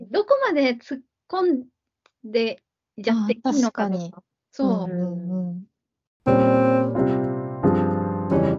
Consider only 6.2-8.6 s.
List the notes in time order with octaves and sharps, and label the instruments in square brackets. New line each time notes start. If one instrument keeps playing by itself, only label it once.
[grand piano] A#2 G3 C#4 [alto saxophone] C4
[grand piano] C3 G3 C4 F4
G2 F3 C4 F4 G#4
[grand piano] F2 C#3 E3 G3 [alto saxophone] C#4